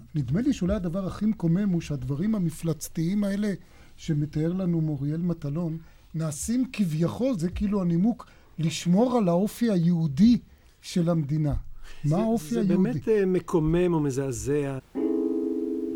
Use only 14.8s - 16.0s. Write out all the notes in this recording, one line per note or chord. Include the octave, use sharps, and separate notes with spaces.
C4 C#4 D#4 E4 G#4 A4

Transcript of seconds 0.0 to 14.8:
נדמה לי שאולי הדבר הכי מקומם הוא שהדברים המפלצתיים האלה שמתאר לנו מוריאל מטלון, נעשים כביכול, זה כאילו הנימוק, לשמור על האופי היהודי של המדינה. מה האופי היהודי? זה באמת אה, מקומם ומזעזע.